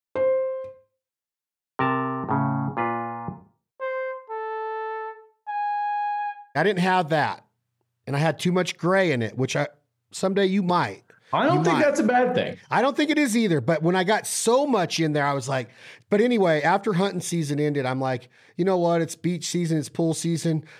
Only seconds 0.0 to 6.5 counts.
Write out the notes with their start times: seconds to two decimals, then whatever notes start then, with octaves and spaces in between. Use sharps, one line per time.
0.15 C5
1.79 C3 A#4 A5
2.29 A2 C#3
2.77 A#2 F4 B4
3.81 C5
4.30 A4
5.48 G#5